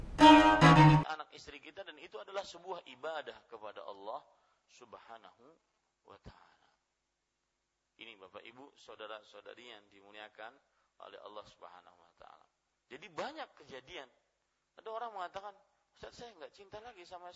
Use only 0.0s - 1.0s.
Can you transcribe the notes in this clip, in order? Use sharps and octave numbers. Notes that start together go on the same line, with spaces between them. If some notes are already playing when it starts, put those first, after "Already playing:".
G#2 D4 D#4
D#3 A#3 C#4
D3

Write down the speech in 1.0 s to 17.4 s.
anak istri kita dan itu adalah sebuah ibadah kepada Allah Subhanahu wa taala. Ini Bapak Ibu, saudara-saudari yang dimuliakan oleh Allah Subhanahu wa taala. Jadi banyak kejadian. Ada orang mengatakan, "Ustaz, saya nggak cinta lagi sama